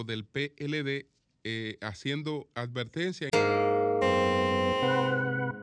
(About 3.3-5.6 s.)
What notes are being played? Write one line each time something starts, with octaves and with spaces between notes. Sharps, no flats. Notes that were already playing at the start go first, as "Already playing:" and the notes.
G#2 A#3
F#2 B3 C4
C3 B4 F#5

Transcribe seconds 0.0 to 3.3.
del PLD, eh, haciendo advertencia